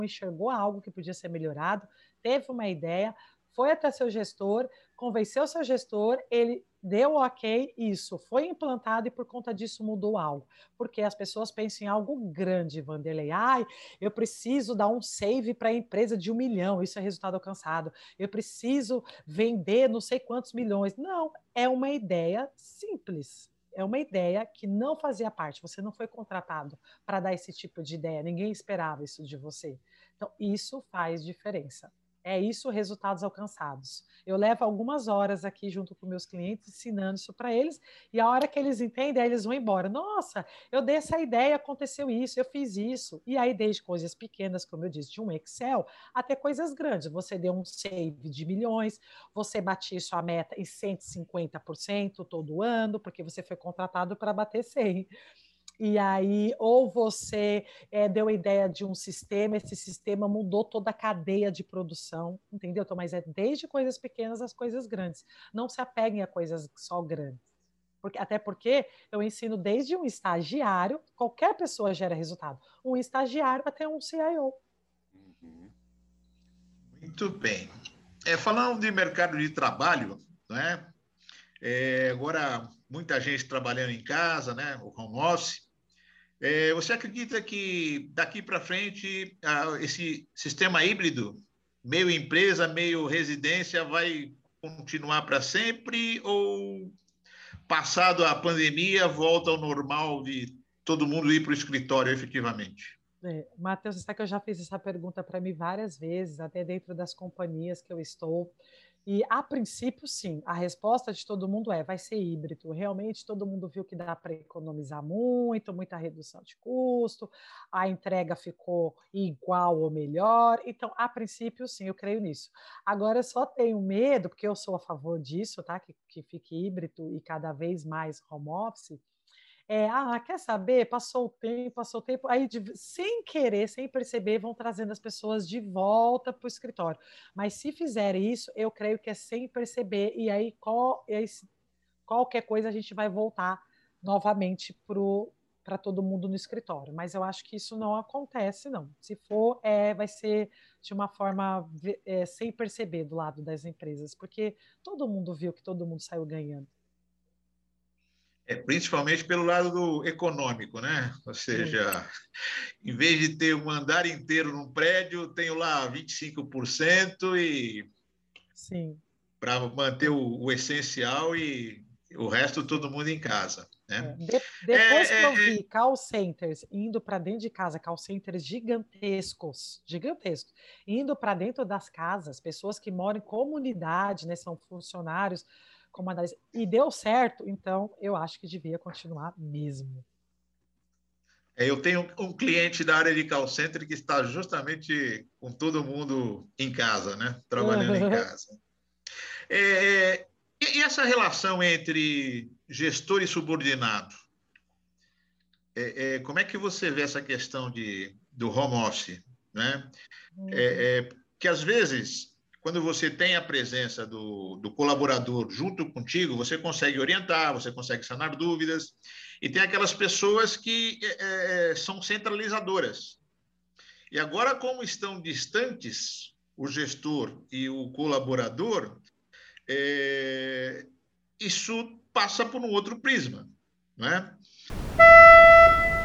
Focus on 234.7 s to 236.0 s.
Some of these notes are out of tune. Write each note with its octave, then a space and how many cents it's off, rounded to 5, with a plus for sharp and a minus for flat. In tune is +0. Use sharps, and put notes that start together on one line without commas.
E5 +20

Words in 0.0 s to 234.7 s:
enxergou algo que podia ser melhorado, teve uma ideia, foi até seu gestor, convenceu seu gestor, ele deu ok, isso foi implantado e por conta disso mudou algo. Porque as pessoas pensam em algo grande, Vanderlei. Ai, eu preciso dar um save para a empresa de um milhão, isso é resultado alcançado. Eu preciso vender não sei quantos milhões. Não, é uma ideia simples. é uma ideia que não fazia parte, você não foi contratado para dar esse tipo de ideia, ninguém esperava isso de você. Então, isso faz diferença. É isso resultados alcançados. Eu levo algumas horas aqui junto com meus clientes ensinando isso para eles, e a hora que eles entendem, eles vão embora. Nossa, eu dei essa ideia, aconteceu isso, eu fiz isso. E aí, desde coisas pequenas, como eu disse, de um Excel, até coisas grandes. Você deu um save de milhões, você batia sua meta em 150% todo ano, porque você foi contratado para bater 100%. E aí, ou você é, deu a ideia de um sistema, esse sistema mudou toda a cadeia de produção, entendeu? Então, mas é desde coisas pequenas às coisas grandes. Não se apeguem a coisas só grandes. Porque, até porque eu ensino desde um estagiário, qualquer pessoa gera resultado, um estagiário até um CIO. Uhum. Muito bem. É, falando de mercado de trabalho, né? É, agora, muita gente trabalhando em casa, né? O home office. É, você acredita que daqui para frente esse sistema híbrido, meio empresa, meio residência, vai continuar para sempre ou passado a pandemia volta ao normal de todo mundo ir para o escritório efetivamente? É, Matheus, sabe que eu já fiz essa pergunta para mim várias vezes, até dentro das companhias que eu estou. E a princípio, sim, a resposta de todo mundo é: vai ser híbrido. Realmente todo mundo viu que dá para economizar muito, muita redução de custo, a entrega ficou igual ou melhor. Então, a princípio, sim, eu creio nisso. Agora, eu só tenho medo, porque eu sou a favor disso, tá? Que, que fique híbrido e cada vez mais home office é, ah, quer saber? Passou o tempo, passou o tempo, aí de, sem querer, sem perceber, vão trazendo as pessoas de volta para o escritório. Mas se fizerem isso, eu creio que é sem perceber, e aí qual, qualquer coisa a gente vai voltar novamente para todo mundo no escritório. Mas eu acho que isso não acontece, não. Se for, é, vai ser de uma forma é, sem perceber do lado das empresas, porque todo mundo viu que todo mundo saiu ganhando. É, principalmente pelo lado do econômico, né? Ou seja, Sim. em vez de ter um andar inteiro num prédio, tenho lá 25% e. Sim. Para manter o, o, essencial e o resto todo mundo em casa. Né? É. De, depois é, que eu é, vi call centers indo para dentro de casa, call centers gigantescos, gigantescos, indo para dentro das casas, pessoas que moram em comunidade, né, são funcionários como análise, e deu certo, então eu acho que devia continuar mesmo. É, eu tenho um cliente da área de call center que está justamente com todo mundo em casa, né? Trabalhando em casa. É, e essa relação entre gestor e subordinado? É, é, como é que você vê essa questão de, do home office? Né? É, é que às vezes quando você tem a presença do, do colaborador junto contigo, você consegue orientar, você consegue sanar dúvidas, e tem aquelas pessoas que é, é, são centralizadoras. E agora, como estão distantes o gestor e o colaborador, é, isso passa por um outro prisma. Né?